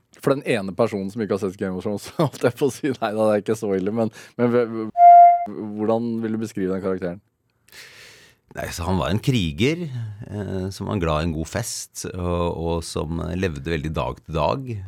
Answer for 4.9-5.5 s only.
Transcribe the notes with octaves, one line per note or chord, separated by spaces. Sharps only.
F5